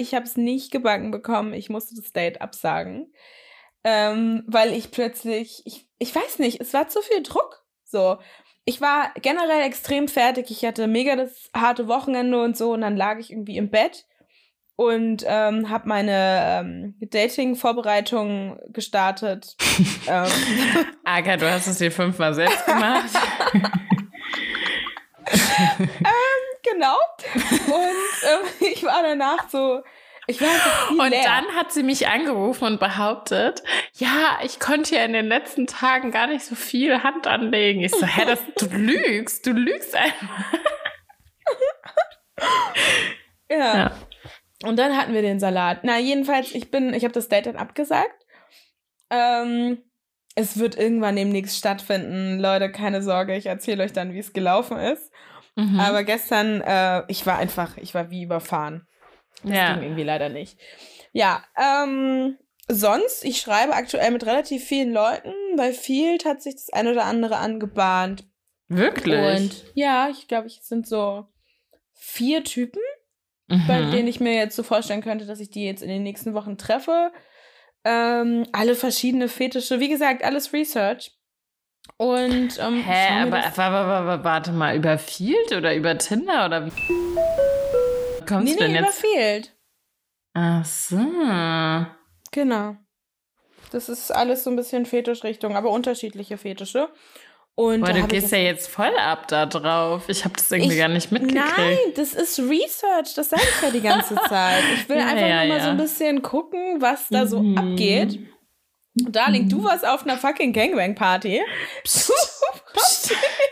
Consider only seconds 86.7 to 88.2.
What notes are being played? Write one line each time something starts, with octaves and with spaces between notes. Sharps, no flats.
E7
F4
E5
C#5
B4